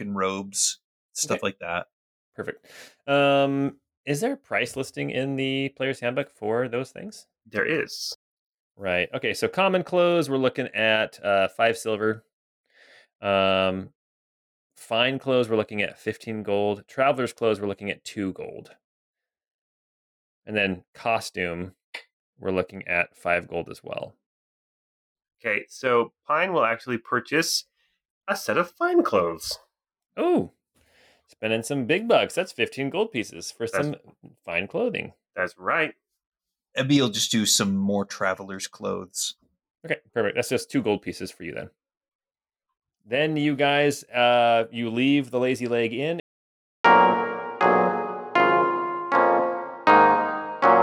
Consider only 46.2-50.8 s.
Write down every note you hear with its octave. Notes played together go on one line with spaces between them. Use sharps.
B1 A#2 F#3 A#3 C#4 A#4
B1 A#2 F#3 G#4
G#1 F#2 C#3 F4
F2 F3 A#3 C#4
G#2 D#3 A#3 D#4
A#2 F#3 C#4